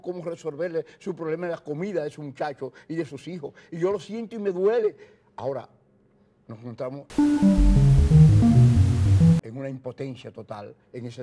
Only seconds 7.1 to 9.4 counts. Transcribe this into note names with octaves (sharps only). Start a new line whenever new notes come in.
D4
G3
F#1
C#3
D2
D#3
G#2
A#3
B2
F#2
G2
E3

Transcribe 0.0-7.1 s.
cómo resolverle su problema de la comida de su muchacho y de sus hijos. Y yo lo siento y me duele. Ahora, nos encontramos